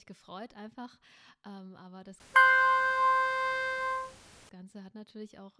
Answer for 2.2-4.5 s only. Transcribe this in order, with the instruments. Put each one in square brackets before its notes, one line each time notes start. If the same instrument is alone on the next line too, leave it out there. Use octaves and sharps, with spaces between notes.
[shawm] C5 [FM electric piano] C6 [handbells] F#6 G6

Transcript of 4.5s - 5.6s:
Ganze hat natürlich auch